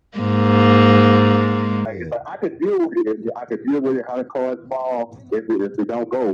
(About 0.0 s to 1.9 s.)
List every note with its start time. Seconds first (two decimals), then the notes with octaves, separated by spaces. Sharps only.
0.18 G#2 G#3 A#3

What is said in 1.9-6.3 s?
Like, like, I could deal with it. I could deal with it how the cards fall if it, if it don't go.